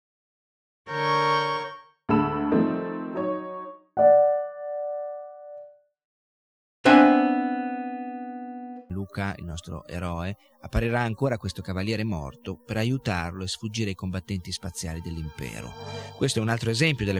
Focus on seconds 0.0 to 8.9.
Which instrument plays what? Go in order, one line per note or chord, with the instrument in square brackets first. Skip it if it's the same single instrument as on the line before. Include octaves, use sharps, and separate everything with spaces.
[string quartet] D3 A#4 C#5 C#6 G6
[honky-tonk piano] D2 G#3 A4 B5 E6 E7
D#3 F3 G3 A3 C4 D#4
F#3 D#4 C#5
[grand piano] D5 F#5
[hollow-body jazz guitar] B3 C4 D4 C5 E5 G#5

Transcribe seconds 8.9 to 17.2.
Luca, il nostro eroe, apparirà ancora questo cavaliere morto per aiutarlo e sfuggire ai combattenti spaziali dell'impero. Questo è un altro esempio della